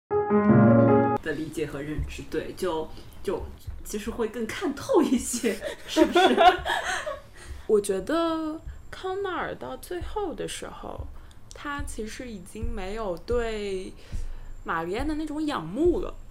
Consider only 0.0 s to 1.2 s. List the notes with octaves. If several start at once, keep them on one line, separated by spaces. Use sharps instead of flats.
G#4
G#3
A#2
C#4
G#4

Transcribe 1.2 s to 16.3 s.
的理解和认知，对，就就其实会更看透一些， 是不是？我觉得康奈尔到最后的时候，他其实已经没有对玛丽安的那种仰慕了。